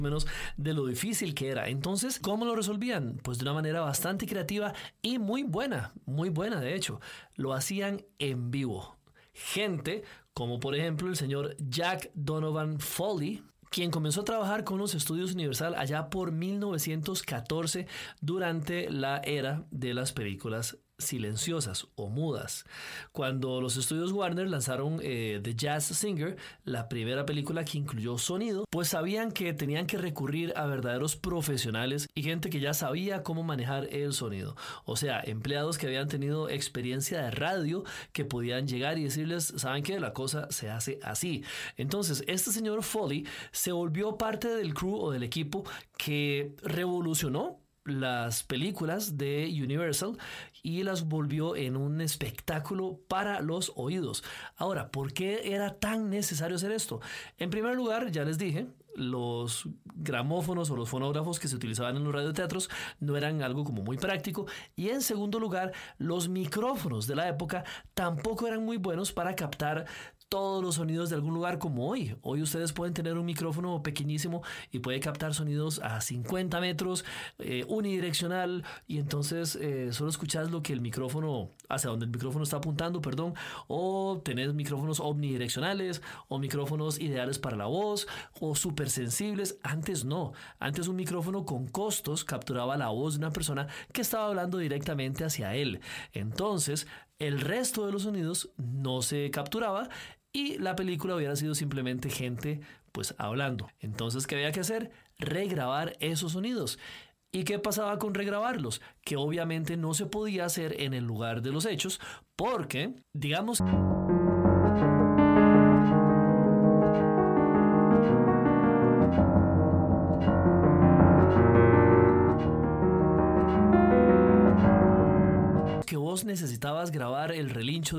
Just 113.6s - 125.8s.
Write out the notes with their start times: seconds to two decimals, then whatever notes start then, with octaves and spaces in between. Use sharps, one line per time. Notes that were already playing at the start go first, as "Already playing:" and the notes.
Already playing: F#2
113.73 F#1
113.91 F#1
114.09 F3
114.27 F#2
114.45 F#1
114.64 G#3
114.82 D3
115.00 D3
115.18 D4
115.36 G#3
115.54 D3
115.72 G#3
115.91 D#3
116.09 D#4
116.27 B3
116.45 G#3
116.64 D#3
116.82 G#3
117.00 D#3
117.18 F#4
117.37 D4
117.55 G#3
117.72 D#3
117.91 A#3
118.09 B2
118.28 F#4
118.45 D4
118.63 A#3
118.82 B2
119.00 F2
119.18 F#1
119.36 F#1
119.54 D#3
119.72 F2
119.91 F#1
120.09 F2
120.27 F#1
120.45 F3
120.63 D3
120.82 F2
121.00 F#1
121.18 F#3
121.36 A#2
121.55 A#2
121.73 D4
121.91 F#3
122.09 A#2
122.27 D#3
122.45 D#2
122.63 A#3
122.82 F#3
123.00 D#3
123.18 D#2
123.36 F#3
123.54 G#2
123.73 F4
123.91 B3
124.09 F#3
124.27 G#2
124.46 F#2
124.64 G#1
124.82 F#3
125.00 D3
125.18 F#2
125.36 G#1
125.55 D#3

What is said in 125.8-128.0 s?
que vos necesitabas grabar el relincho